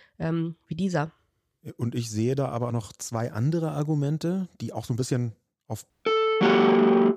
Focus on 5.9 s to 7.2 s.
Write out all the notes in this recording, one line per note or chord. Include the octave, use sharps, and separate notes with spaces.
A4
F#3 A#3 F#4 G4 A4